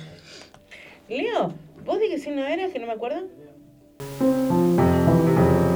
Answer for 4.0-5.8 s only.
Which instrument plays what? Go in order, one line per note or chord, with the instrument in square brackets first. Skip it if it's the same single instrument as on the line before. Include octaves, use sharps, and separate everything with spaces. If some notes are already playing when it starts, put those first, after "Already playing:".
Already playing: [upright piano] C#3
[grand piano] C4
F3
[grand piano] F2 [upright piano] C3
[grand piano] E3
[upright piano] C3
[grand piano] F2 [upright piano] C#3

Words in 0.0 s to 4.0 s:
Leo, ¿vos de qué signo eras que no me acuerdo?